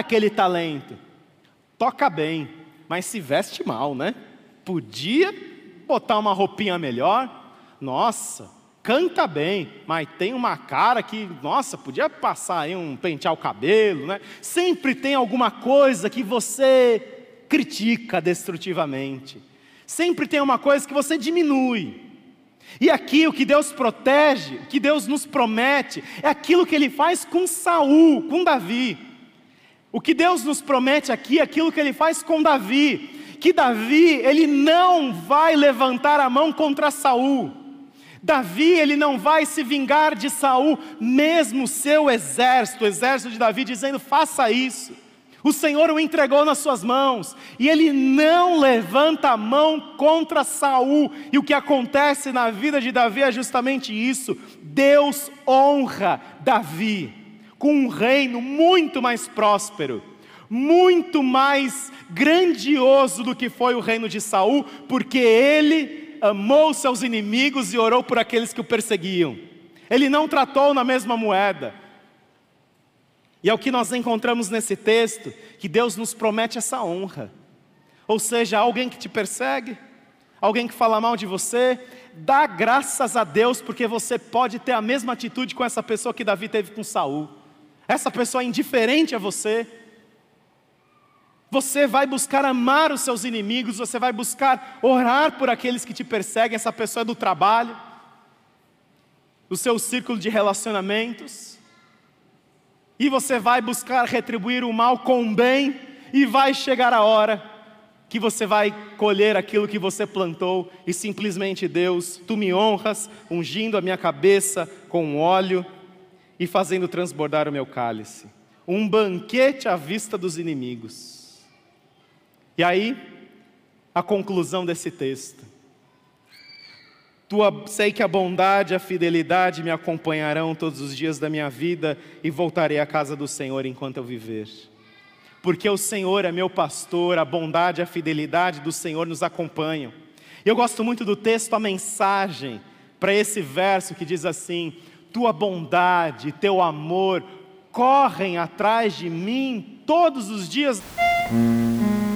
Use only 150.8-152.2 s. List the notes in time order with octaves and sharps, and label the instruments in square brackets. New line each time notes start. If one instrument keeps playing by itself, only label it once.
[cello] F5
A#2
G#3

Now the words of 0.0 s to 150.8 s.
aquele talento. Toca bem, mas se veste mal, né? Podia botar uma roupinha melhor. Nossa, canta bem, mas tem uma cara que, nossa, podia passar aí um pentear o cabelo, né? Sempre tem alguma coisa que você critica destrutivamente. Sempre tem uma coisa que você diminui. E aqui o que Deus protege, o que Deus nos promete, é aquilo que ele faz com Saul, com Davi. O que Deus nos promete aqui é aquilo que ele faz com Davi, que Davi, ele não vai levantar a mão contra Saul. Davi, ele não vai se vingar de Saul, mesmo seu exército, o exército de Davi dizendo: "Faça isso". O Senhor o entregou nas suas mãos, e ele não levanta a mão contra Saul. E o que acontece na vida de Davi é justamente isso. Deus honra Davi com um reino muito mais próspero, muito mais grandioso do que foi o reino de Saul, porque ele amou seus inimigos e orou por aqueles que o perseguiam. Ele não tratou na mesma moeda. E é o que nós encontramos nesse texto, que Deus nos promete essa honra. Ou seja, alguém que te persegue, alguém que fala mal de você, dá graças a Deus porque você pode ter a mesma atitude com essa pessoa que Davi teve com Saul. Essa pessoa é indiferente a você. Você vai buscar amar os seus inimigos, você vai buscar orar por aqueles que te perseguem, essa pessoa é do trabalho, do seu círculo de relacionamentos e você vai buscar retribuir o mal com o bem, e vai chegar a hora que você vai colher aquilo que você plantou, e simplesmente Deus, tu me honras, ungindo a minha cabeça com óleo e fazendo transbordar o meu cálice. Um banquete à vista dos inimigos. E aí, a conclusão desse texto. Tua, sei que a bondade e a fidelidade me acompanharão todos os dias da minha vida e voltarei à casa do Senhor enquanto eu viver. Porque o Senhor é meu pastor, a bondade e a fidelidade do Senhor nos acompanham. E eu gosto muito do texto, a mensagem para esse verso que diz assim: Tua bondade teu amor correm atrás de mim todos os dias